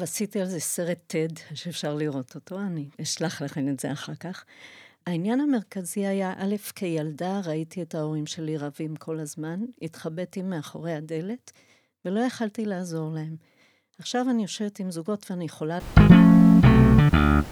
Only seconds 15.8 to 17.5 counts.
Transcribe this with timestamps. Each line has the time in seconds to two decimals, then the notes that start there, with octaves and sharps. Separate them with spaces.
15.96 G#1 G#3
16.09 F3 A3 C#4
16.63 B1 C3 E3 A3
16.98 D3
17.13 D2